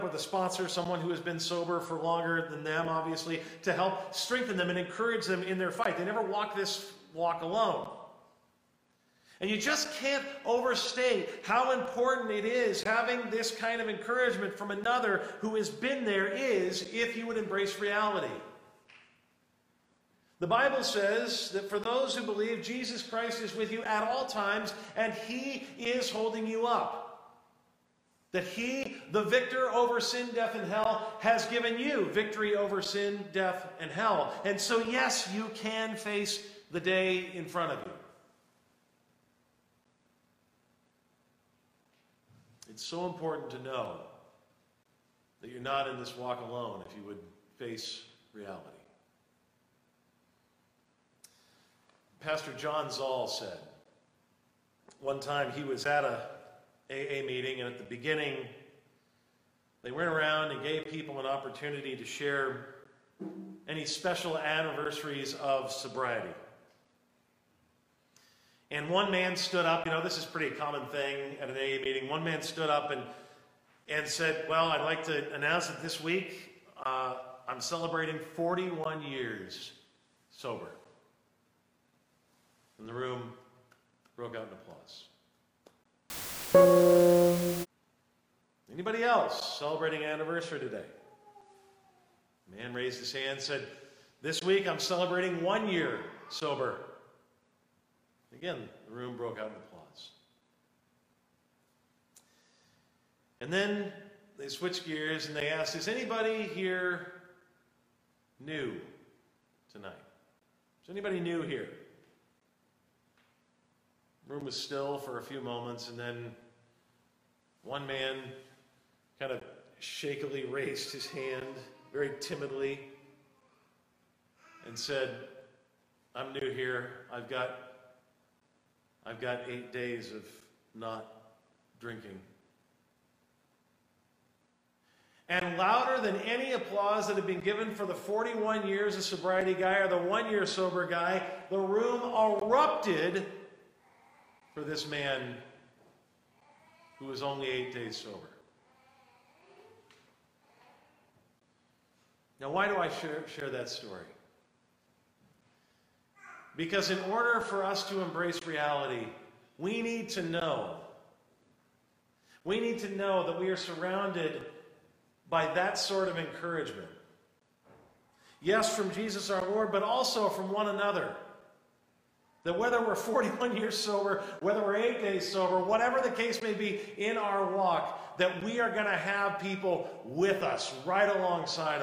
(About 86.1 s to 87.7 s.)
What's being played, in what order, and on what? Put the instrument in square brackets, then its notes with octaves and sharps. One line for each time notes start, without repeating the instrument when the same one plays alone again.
[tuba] F3 [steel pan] C#5